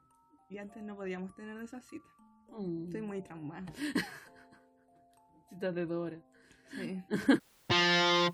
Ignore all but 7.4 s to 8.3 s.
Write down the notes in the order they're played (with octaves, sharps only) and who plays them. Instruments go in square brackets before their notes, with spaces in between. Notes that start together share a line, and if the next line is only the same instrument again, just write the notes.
[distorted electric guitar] F3